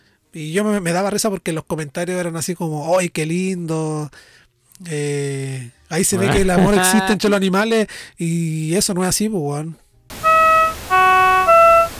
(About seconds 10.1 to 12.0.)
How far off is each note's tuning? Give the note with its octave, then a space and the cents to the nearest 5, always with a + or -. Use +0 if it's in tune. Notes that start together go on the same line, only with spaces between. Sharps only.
E5 -40
F#4 +15
E5 +25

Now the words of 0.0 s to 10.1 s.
y yo me, me daba risa porque los comentarios eran así como, ¡ay, qué lindo! Eh, ahí se ve que el amor existe entre los animales y eso no es así, pues, weón.